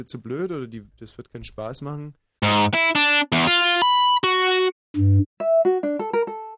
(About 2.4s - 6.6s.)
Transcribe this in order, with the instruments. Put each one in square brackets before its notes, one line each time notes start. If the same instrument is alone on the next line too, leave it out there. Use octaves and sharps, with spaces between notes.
[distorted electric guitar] G#2
E4
D4
E2
F4
B5
F#4
[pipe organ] G2
[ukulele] E5
F#4
D4
A4
A#4
A4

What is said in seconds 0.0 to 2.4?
zu blöd oder die, das wird keinen Spaß machen,